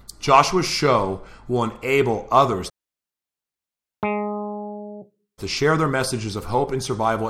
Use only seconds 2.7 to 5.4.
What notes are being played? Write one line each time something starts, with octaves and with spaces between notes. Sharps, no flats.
G#3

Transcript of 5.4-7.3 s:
to share their messages of hope and survival